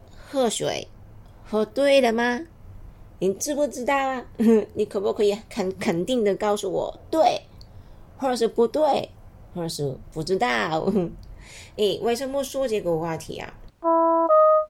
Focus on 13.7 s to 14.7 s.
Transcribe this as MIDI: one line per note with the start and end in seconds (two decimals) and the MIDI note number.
13.85 14.26 64
14.29 14.60 75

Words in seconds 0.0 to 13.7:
喝水喝对了吗？您知不知道啊？你可不可以肯肯定的告诉我对，或者是不对，或者是不知道？诶，为什么说这个话题啊？